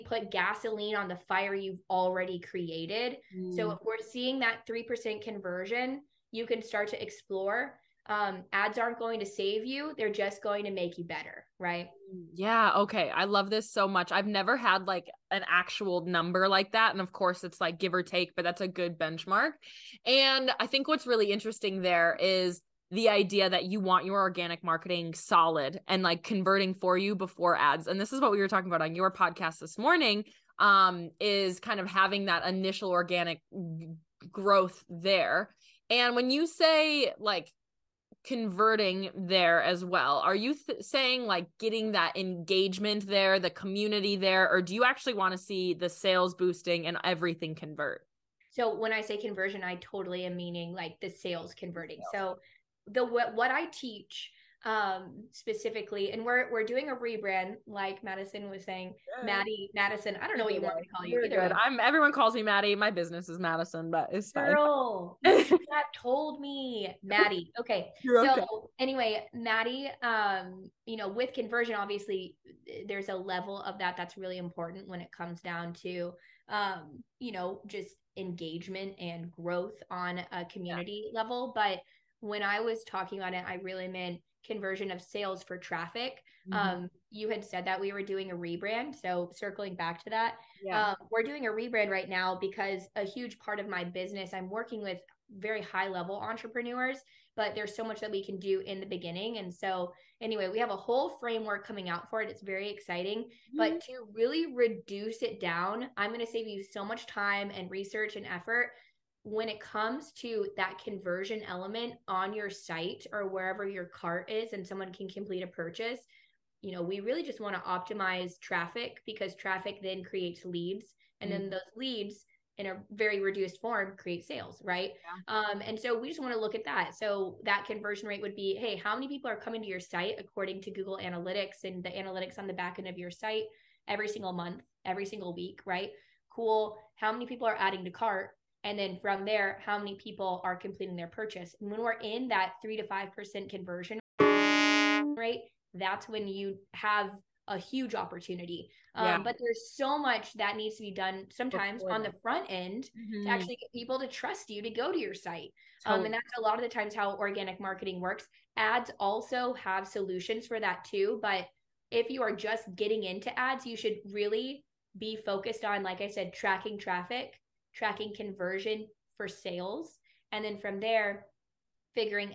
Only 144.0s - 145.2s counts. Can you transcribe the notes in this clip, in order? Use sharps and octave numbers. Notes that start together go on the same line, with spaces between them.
G#3 D4 F#4 G#4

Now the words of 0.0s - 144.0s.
put gasoline on the fire you've already created. Mm. So if we're seeing that 3% conversion, you can start to explore. Um, ads aren't going to save you, they're just going to make you better, right? Yeah, okay. I love this so much. I've never had like an actual number like that. And of course, it's like give or take, but that's a good benchmark. And I think what's really interesting there is the idea that you want your organic marketing solid and like converting for you before ads. And this is what we were talking about on your podcast this morning um is kind of having that initial organic growth there. And when you say like converting there as well, are you th- saying like getting that engagement there, the community there or do you actually want to see the sales boosting and everything convert? So when I say conversion, I totally am meaning like the sales converting. So the what, what I teach um specifically and we're we're doing a rebrand like madison was saying good. maddie madison i don't know what you want me to call you You're either good. i'm everyone calls me maddie my business is madison but it's fine girl you should have told me maddie okay You're so okay. anyway maddie um you know with conversion obviously there's a level of that that's really important when it comes down to um you know just engagement and growth on a community yeah. level but when i was talking about it i really meant conversion of sales for traffic. Mm-hmm. Um, you had said that we were doing a rebrand. So circling back to that, yeah. um, we're doing a rebrand right now because a huge part of my business, I'm working with very high level entrepreneurs, but there's so much that we can do in the beginning. And so, anyway, we have a whole framework coming out for it. It's very exciting. Mm-hmm. But to really reduce it down, I'm going to save you so much time and research and effort when it comes to that conversion element on your site or wherever your cart is and someone can complete a purchase you know we really just want to optimize traffic because traffic then creates leads. And mm-hmm. then those leads in a very reduced form create sales right? Yeah. um and so we just want to look at that. So that conversion rate would be hey how many people are coming to your site according to google analytics and the analytics on the back end of your site every single month every single week right? Cool. How many people are adding to cart and then from there how many people are completing their purchase? And when we're in that 3 to 5% conversion